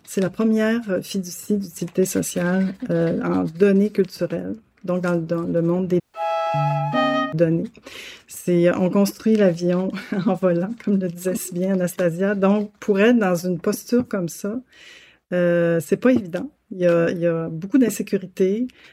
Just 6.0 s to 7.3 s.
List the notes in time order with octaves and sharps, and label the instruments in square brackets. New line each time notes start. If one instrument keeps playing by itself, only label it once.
[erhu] E5 [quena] G#5
[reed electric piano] D3
[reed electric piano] B3 C#4 G5 [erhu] D#5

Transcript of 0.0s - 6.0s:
C'est la première fiducie d'utilité sociale en données culturelles, donc dans, dans, le monde des